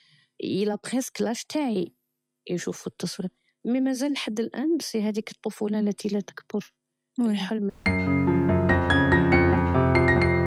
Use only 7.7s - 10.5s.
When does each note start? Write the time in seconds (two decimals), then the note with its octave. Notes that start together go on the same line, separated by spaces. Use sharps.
7.86 F#2 C7
8.06 C#3
8.27 F3
8.49 F#2
8.69 F2 A#6
8.90 C#3 G#6
9.12 F3 A#6
9.32 F2 C#7
9.53 F2
9.74 C3
9.95 F3 C7
10.08 A#6
10.16 F2
10.22 C7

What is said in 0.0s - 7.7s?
إلى presque l'âge تاعي. يشوف التصوير. mais مازال لحد الآن c'est هذيك الطفولة التي لا تكبر. والحلم